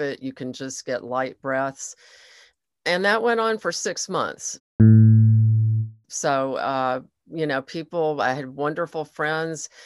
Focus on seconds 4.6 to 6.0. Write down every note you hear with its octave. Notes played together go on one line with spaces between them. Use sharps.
A2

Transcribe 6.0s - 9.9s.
So, uh, you know, people, I had wonderful friends.